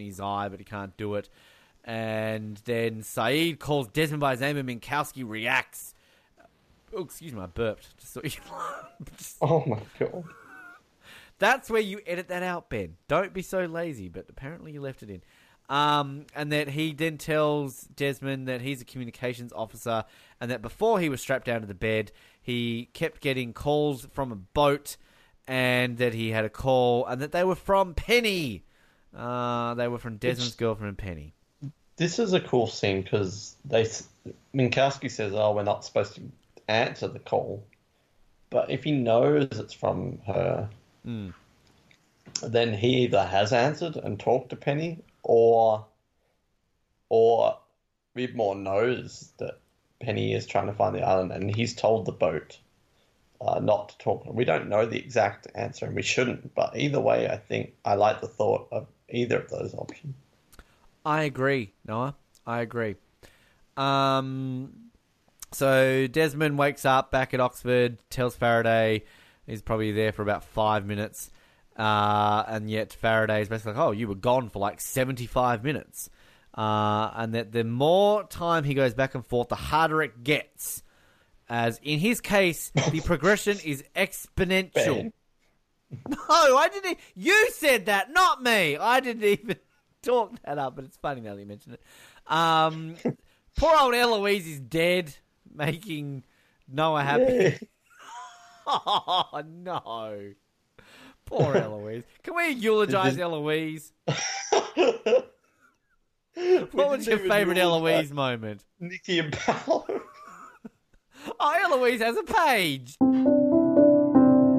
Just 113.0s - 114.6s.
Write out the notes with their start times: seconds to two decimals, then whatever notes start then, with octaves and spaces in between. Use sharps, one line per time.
113.01 C4
113.26 D4
113.52 E4
113.76 D4
114.15 C4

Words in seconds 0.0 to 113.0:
his eye, but he can't do it. And then Sayid calls Desmond by his name, and Minkowski reacts. Oh, excuse me, I burped. Just so you just- Oh my god. that's where you edit that out, Ben. Don't be so lazy, but apparently you left it in. Um, and that he then tells Desmond that he's a communications officer and that before he was strapped down to the bed, he kept getting calls from a boat and that he had a call and that they were from Penny. Uh, they were from Desmond's girlfriend, Penny. This is a cool scene because they Minkowski says, "Oh, we're not supposed to answer the call," but if he knows it's from her, Mm. then he either has answered and talked to Penny, or or Widmore knows that Penny is trying to find the island, and he's told the boat uh, not to talk. We don't know the exact answer, and we shouldn't. But either way, I think I like the thought of either of those options. I agree, Noah. I agree. Um, so Desmond wakes up back at Oxford, tells Faraday he's probably there for about five minutes, uh, and yet Faraday is basically like, "Oh, you were gone for like seventy-five minutes," uh, and that the more time he goes back and forth, the harder it gets. As in his case, the progression is exponential. No, I didn't. You said that, not me. I didn't even talk that up, but it's funny now that you mention it. Um, poor old Eloise is dead, making Noah happy. Oh no, poor Eloise. Can we eulogize Did- Eloise? What was your favorite Eloise moment? Nikki and Paulo. Oh, Eloise has a page.